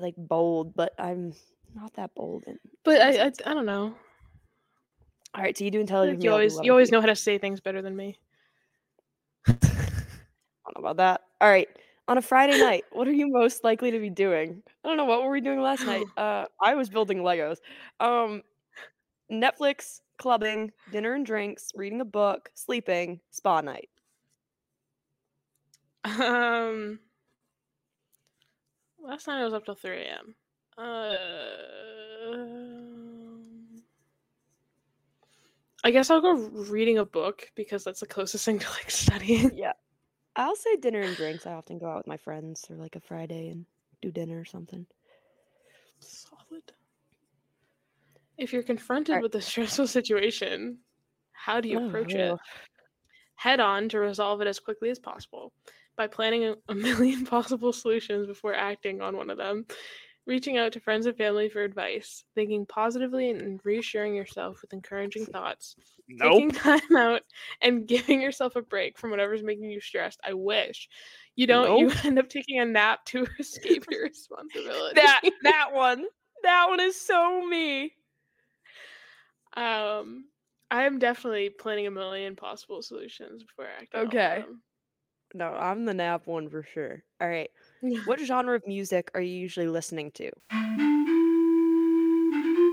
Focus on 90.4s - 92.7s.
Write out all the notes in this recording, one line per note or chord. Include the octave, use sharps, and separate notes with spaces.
A3
D4
E4
D4
E4
F4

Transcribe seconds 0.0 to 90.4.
like bold, but I'm not that bold. And but I, I. I don't know. all right, so you do intelligent. you always, you always know how to say things better than me. I don't know about that. All right, on a Friday night, what are you most likely to be doing? I don't know. What were we doing last night? Uh, I was building Legos. Um, Netflix, clubbing, dinner and drinks, reading a book, sleeping, spa night. Um, last night I was up till three a.m. Uh, I guess I'll go reading a book because that's the closest thing to like studying. Yeah, I'll say dinner and drinks. I often go out with my friends or like a Friday and do dinner or something. Solid. If you're confronted Alright. with a stressful situation, how do you Oh, approach it? Head on to resolve it as quickly as possible by planning a million possible solutions before acting on one of them. Reaching out to friends and family for advice, thinking positively and reassuring yourself with encouraging thoughts, taking time out and giving yourself a break from whatever's making you stressed. I wish you don't. You end up taking a nap to escape your responsibility. That that one. That one is so me. um, I am definitely planning a million possible solutions before I Okay. them. No, I'm the nap one for sure. All right. What genre of music are you usually listening to?